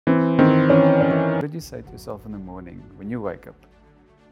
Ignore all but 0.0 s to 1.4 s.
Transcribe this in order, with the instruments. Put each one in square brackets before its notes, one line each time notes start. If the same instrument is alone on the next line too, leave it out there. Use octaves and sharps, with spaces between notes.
[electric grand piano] E3 [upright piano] C4
[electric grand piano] D#3 [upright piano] C4
[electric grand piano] E3 [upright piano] C#4
[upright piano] C#4
[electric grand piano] E3